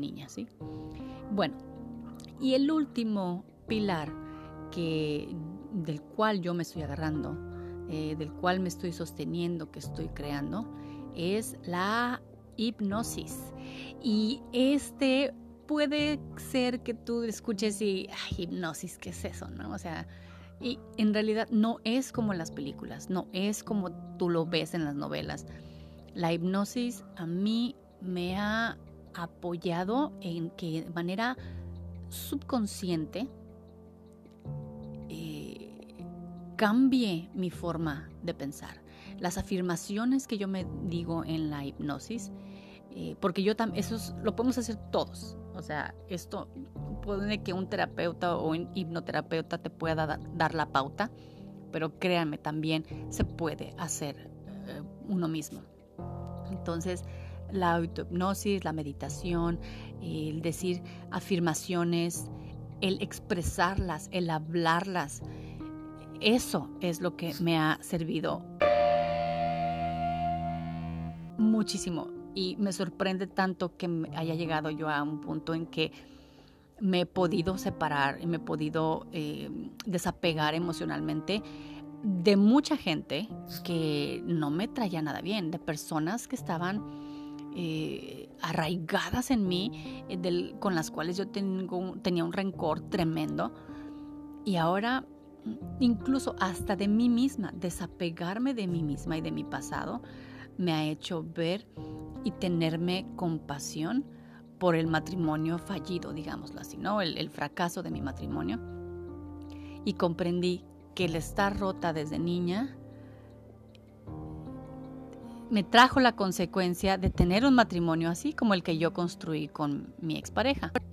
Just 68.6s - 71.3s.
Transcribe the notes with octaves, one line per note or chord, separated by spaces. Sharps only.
E2 D5 F5